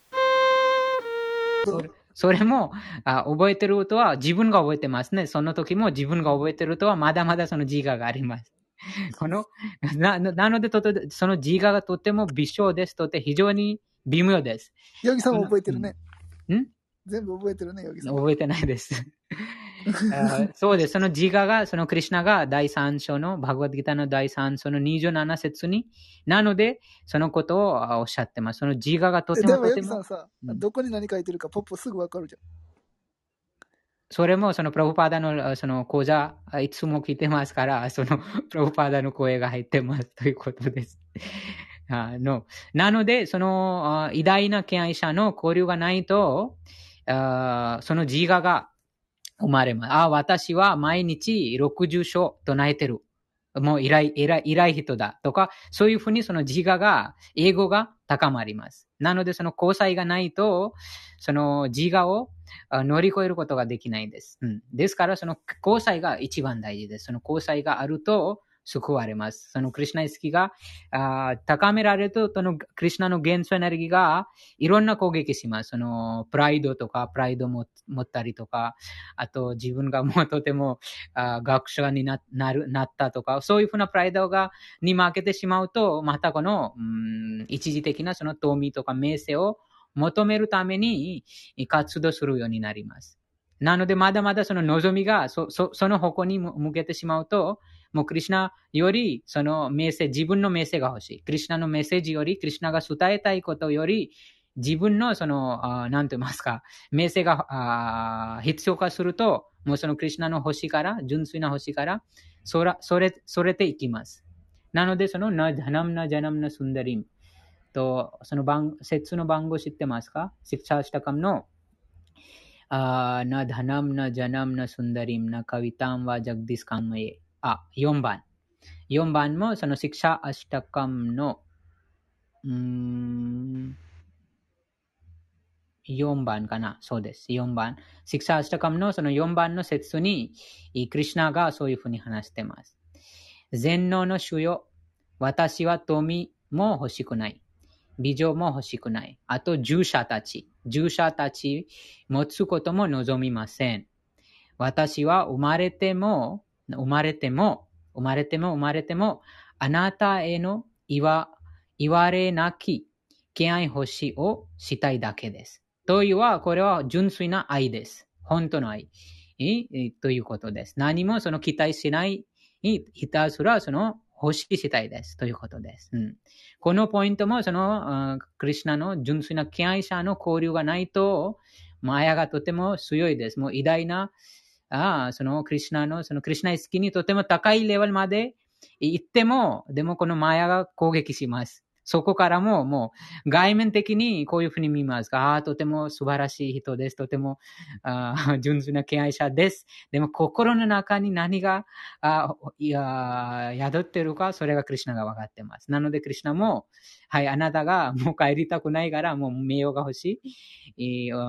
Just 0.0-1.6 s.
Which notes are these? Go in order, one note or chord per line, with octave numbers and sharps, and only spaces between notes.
C5
A#4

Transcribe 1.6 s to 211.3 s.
それそれもあ、覚えてるとは自分が覚えてますね。その時も自分が覚えてるとはまだまだその自我があります。この、な、なのでとて、その自我がとても微小です。とて非常に微妙です。ヨギさんも覚えてるね。ん全部覚えてるね、ヨギさん。覚えてないです。そうです。その自我が、そのクリュナが第3章の、バグワッドギターの第3章の27節に、なので、そのことをおっしゃってます。その自我がとてもとても。でも、さんさ、うん、どこに何書いてるか、ポップすぐわかるじゃん。それも、そのプロフパーダの、その講座、いつも聞いてますから、そのプロフパーダの声が入ってますということです。あのなので、その偉大な敬愛者の交流がないと、あその自我が生まれます。あ、私は毎日60章唱えてる。もう偉い、偉い、偉い人だとか、そういうふうにその自我が、英語が高まります。なのでその交際がないと、その自我を乗り越えることができないんです。うん。ですからその交際が一番大事です。その交際があると、救われます。そのクリュナ意識があ高められると、そのクリュナの元素エネルギーがいろんな攻撃します。そのプライドとか、プライドも持ったりとか、あと自分がもうとてもあ学者にななるなったとか、そういうふうなプライドがに負けてしまうと、またこの、うん、一時的なその富とか名声を求めるために活動するようになります。なので、まだまだその望みがそ、そ、その方向に向けてしまうと、もうクリュナより、そのメッセージ、自分のメッセージが欲しい。クリュナのメッセージより、クリュナが伝えたいことより、自分のその、あなんと言いますか、メッセージがあ必要化すると、もうそのクリュナの星から、純粋な星から、そら、それ、それていきます。なので、その、な、ダナムナ、ジャナムナ、スンダリム。と、その番、説の番号知ってますか？シクチャーシタカムの、あな、ダナムナ、ジャナムナ、スンダリム、な、カビタンは、ジャグディスカンマエ。あ、4番。4番もそのシクシャアシタカムの、うん、4番かなそうです。4番。シクシャアシタカムのその4番の説に、クリュナがそういうふうに話してます。全能の主よ、私は富も欲しくない。美女も欲しくない。あと、従者たち。従者たち持つことも望みません。私は生まれても、生まれても、生まれても生まれても、あなたへの言わ、言われなき敬愛欲しをしたいだけです。というは、これは純粋な愛です。本当の愛。ということです。何もその期待しない、ひたすらその欲しいしたいです。ということです。うん、このポイントも、その、クリュナの純粋な敬愛者の交流がないと、マヤがとても強いです。もう偉大な、ああそのクリュナの、そのクリュナ意識にとても高いレベルまで行っても、でもこのマヤが攻撃します。そこからももう外面的にこういうふうに見ますが、ああ、とても素晴らしい人です。とてもあ 純粋な敬愛者です。でも心の中に何があいや宿ってるか、それがクリュナが分かってます。なのでクリュナも、はい、あなたがもう帰りたくないから、もう名誉が欲しい、